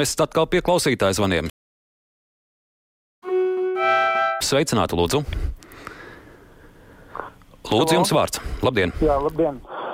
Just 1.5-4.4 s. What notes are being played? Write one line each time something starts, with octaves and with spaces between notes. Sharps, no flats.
F#4
E5 G5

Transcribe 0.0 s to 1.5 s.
Mēs atkal pie klausītājas zvaniem.